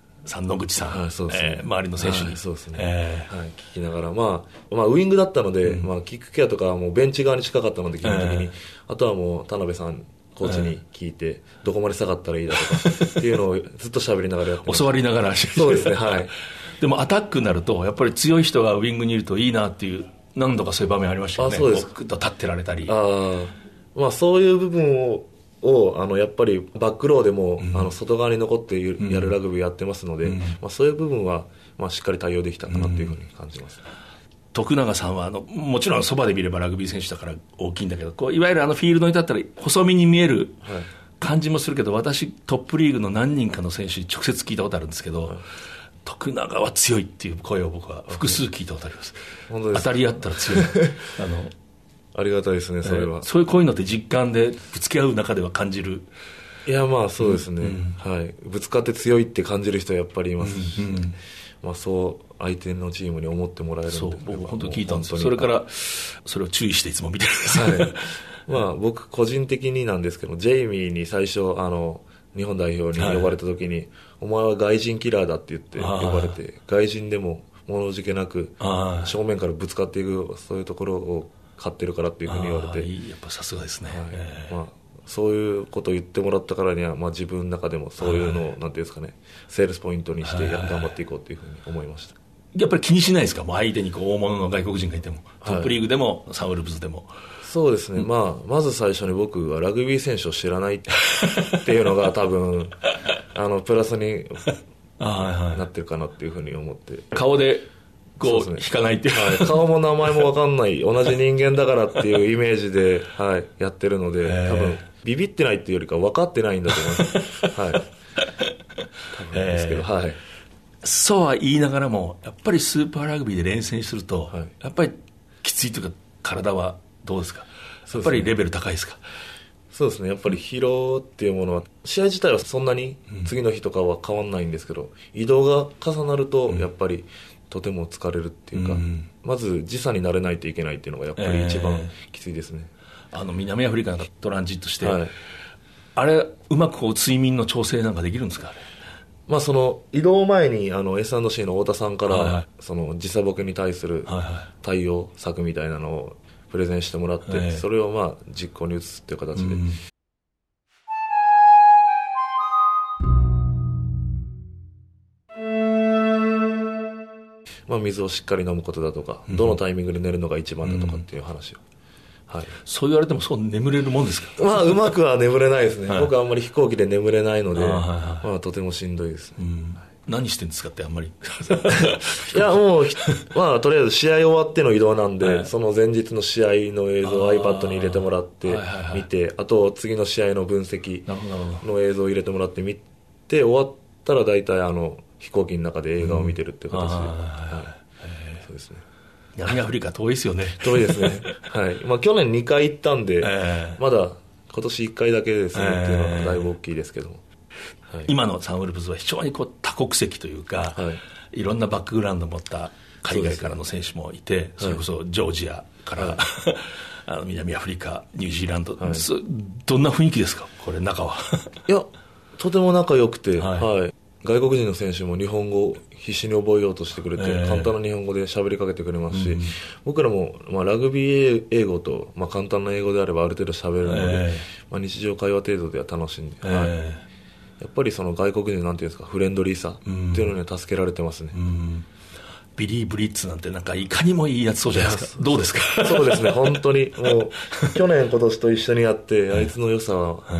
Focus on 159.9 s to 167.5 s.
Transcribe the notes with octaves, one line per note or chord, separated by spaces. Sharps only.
A5
G#5
G5
C6
D#6
B1 F2
A3 E5